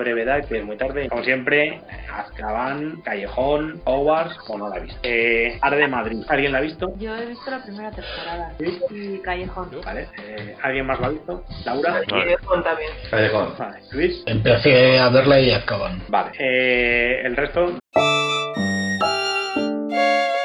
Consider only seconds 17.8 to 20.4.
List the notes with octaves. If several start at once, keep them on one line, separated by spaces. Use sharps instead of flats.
D3 A4 E5 D6 E6
G2 A#6
G4 E5 G#5 E6 F6
A3 D4
C#5 F5